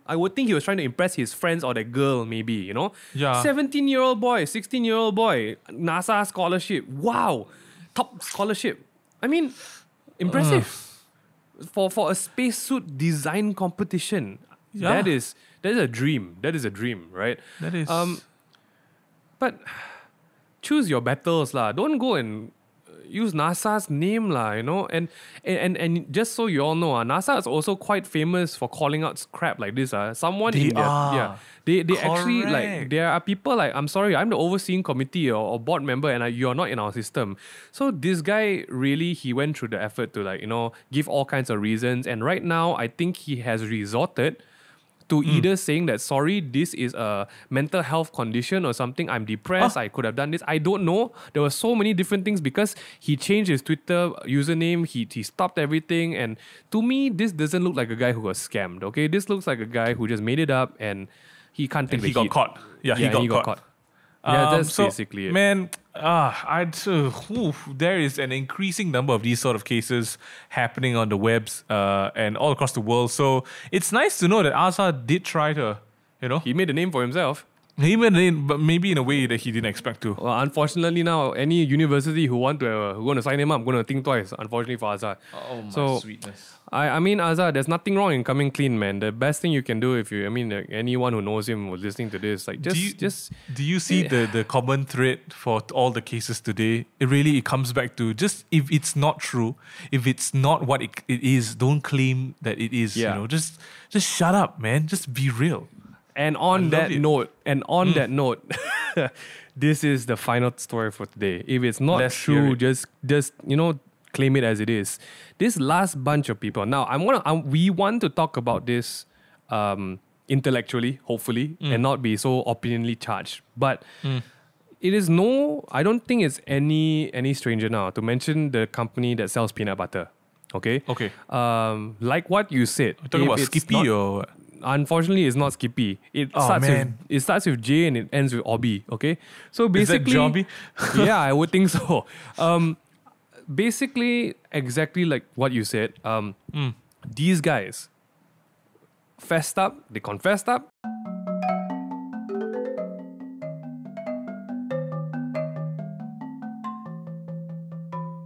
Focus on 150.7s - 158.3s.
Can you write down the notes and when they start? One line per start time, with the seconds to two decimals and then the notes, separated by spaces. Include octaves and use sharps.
150.84 A3
151.05 F#3
151.27 F#3
151.42 F#5
151.49 F#3 E5
151.70 C4
151.91 C4
152.13 A3
152.29 G4
152.34 A3
152.41 A4
152.53 C4 B4
152.65 C5
152.78 F#3 D#5
152.99 C4
153.20 C4
153.42 D#3 D#5
153.63 B3
153.85 G3
153.97 E5
154.06 B3 D#5
154.28 G3
154.49 B3
154.71 D#3 C5
154.92 D#3
155.13 B3
155.35 D#3 D#5
155.56 D#3
155.79 G3
156.00 A3
156.21 C4
156.43 A3
156.64 A3 C6
156.86 E3
157.07 E3
157.28 E3
157.50 E3
157.72 E3
157.92 E3 B5